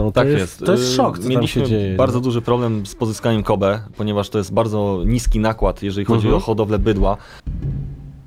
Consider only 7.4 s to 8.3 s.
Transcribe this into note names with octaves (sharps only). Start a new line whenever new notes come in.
D#3
E3
C#3
C4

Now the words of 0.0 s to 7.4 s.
To Tak jest, jest. To jest szok, co tam Mieliśmy się dzieje. bardzo no. duży problem z pozyskaniem Kobe, ponieważ to jest bardzo niski nakład, jeżeli chodzi Mhm. o hodowlę bydła